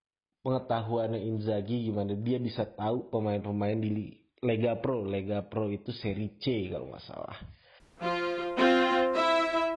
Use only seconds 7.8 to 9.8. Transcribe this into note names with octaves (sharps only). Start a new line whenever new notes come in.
F3 F4
C4 F4
E4 E5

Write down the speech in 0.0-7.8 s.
pengetahuannya Inzaghi gimana dia bisa tahu pemain-pemain di Lega Pro. Lega Pro itu seri C kalau nggak salah.